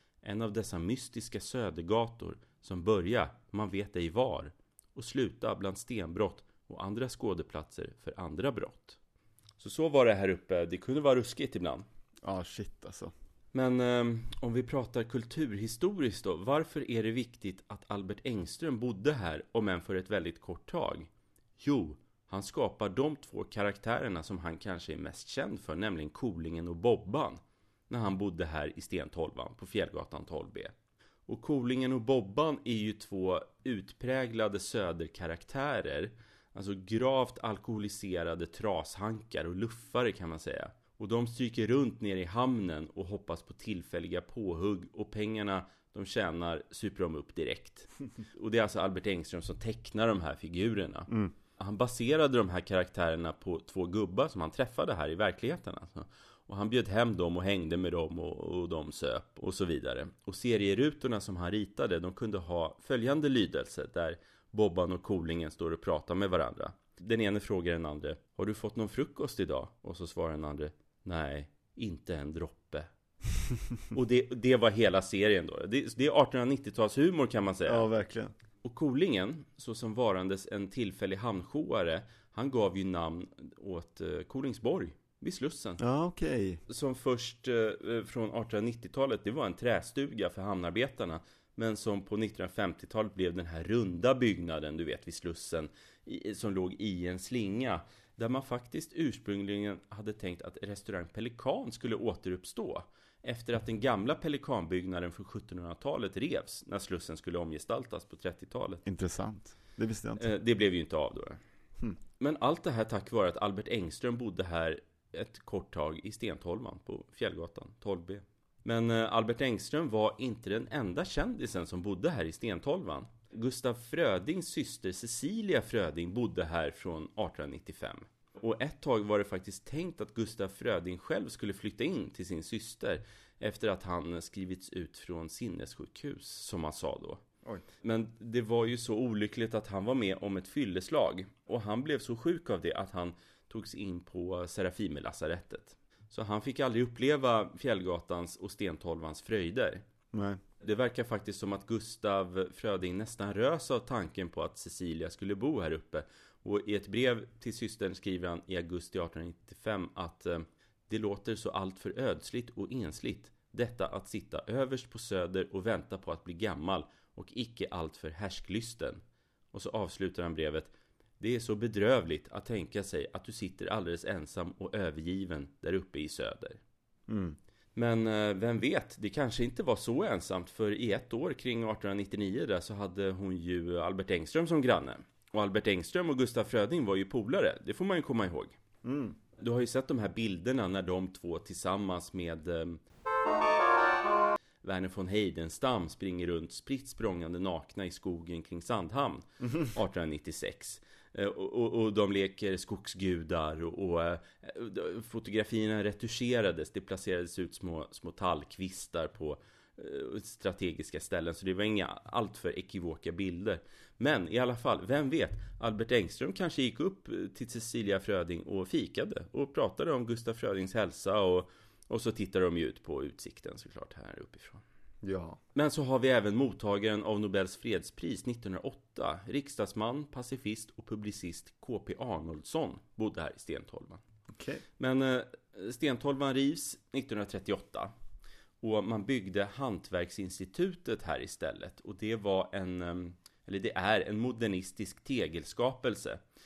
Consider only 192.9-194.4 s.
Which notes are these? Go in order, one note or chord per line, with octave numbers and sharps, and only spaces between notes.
A4 C5
A3 D#4 F#4 A#5
D#5 A5 A#5 C#6 D6
F4 F#4 A#4 C#5 D5
D5 F#5 G5 A5
G#3 F4 F#4